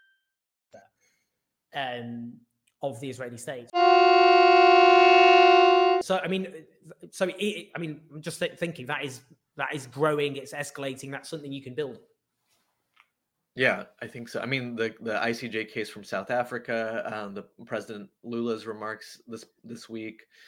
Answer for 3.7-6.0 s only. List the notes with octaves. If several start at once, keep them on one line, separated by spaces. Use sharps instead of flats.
F4 F#4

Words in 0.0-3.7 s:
Um, of the Israeli state.